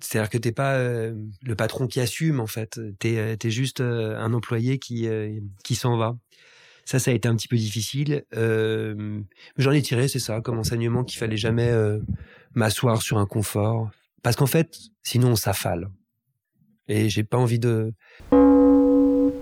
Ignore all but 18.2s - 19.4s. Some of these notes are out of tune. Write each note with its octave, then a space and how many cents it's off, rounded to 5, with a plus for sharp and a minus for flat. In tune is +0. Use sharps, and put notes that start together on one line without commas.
C#4 +5 B4 +0